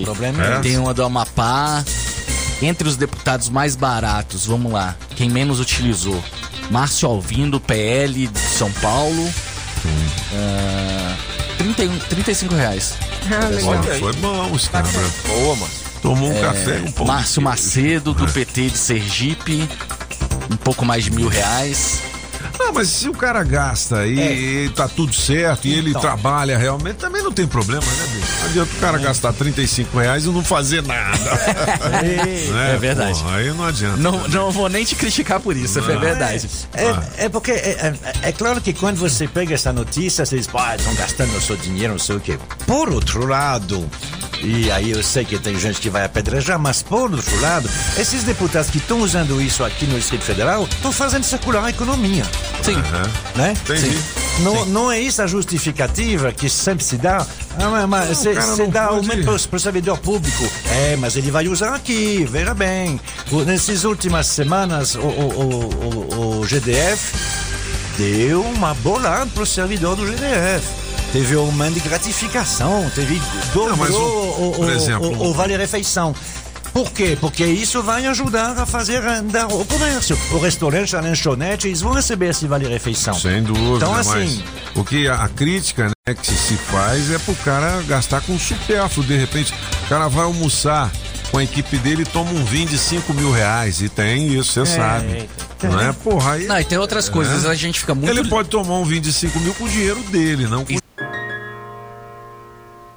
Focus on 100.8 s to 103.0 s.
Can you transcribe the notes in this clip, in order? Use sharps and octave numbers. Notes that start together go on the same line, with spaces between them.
A#2 G#3 G#6
A#6
G#6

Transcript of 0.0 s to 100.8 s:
problema é Tem uma do Amapá. Entre os deputados mais baratos, vamos lá. Quem menos utilizou? Márcio Alvindo, PL de São Paulo. Ah, 31, 35 reais. Ah, legal. Olha, foi bom esse cabra. Boa, mano. Tomou um É, café um pão. Márcio Macedo, do PT de Sergipe. Um pouco mais de mil reais. Não, mas se o cara gasta e, e tá tudo certo e ele Então. trabalha realmente, também não tem problema, né, bicho? Não adianta o cara gastar 35 reais e não fazer nada. Né? É verdade. Pô, aí não adianta. Não, não vou nem te criticar por isso, é verdade. É, é porque é, é- é claro que quando você pega essa notícia, você diz, estão gastando o seu dinheiro, não sei o quê. Por outro lado, e aí eu sei que tem gente que vai apedrejar, mas por outro lado, esses deputados que estão usando isso aqui no Distrito Federal estão fazendo circular a economia. Sim. Né? Entendi. Sim. Não, não é isso a justificativa que sempre se dá. Ah, mas- não dá pode- aumento para o servidor público. É, mas ele vai usar aqui, veja bem. O- Nessas últimas semanas, o, o- o- o- o GDF deu uma bolada para o servidor do GDF. Teve aumento de gratificação, teve dobrou Não, o- o, o, por o- exemplo- o- o vale-refeição. Por quê? Porque isso vai ajudar a fazer andar o comércio. O restaurante, a lanchonete, eles vão receber esse vale-refeição. Sem dúvida, Então, assim, o que a, a crítica né, que se faz é pro cara gastar com supérfluo. De repente, o cara vai almoçar com a equipe dele toma um vinho de 5 mil reais. E tem isso, você sabe. Não é? Porra, aí. Não, e tem outras coisas, a gente fica muito. Ele pode tomar um vinho de 5 mil com o dinheiro dele, não com o